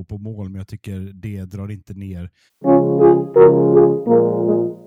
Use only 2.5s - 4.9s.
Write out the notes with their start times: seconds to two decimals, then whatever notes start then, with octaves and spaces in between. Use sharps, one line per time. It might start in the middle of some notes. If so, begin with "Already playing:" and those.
2.64 C#3 F3 G#3 C#4 F4
2.99 F4 G#4
3.35 C#3 F3 G#3 F#4 A#4
3.71 F4 G#4
4.07 A#2 F3 G#3 A#3
4.43 G#3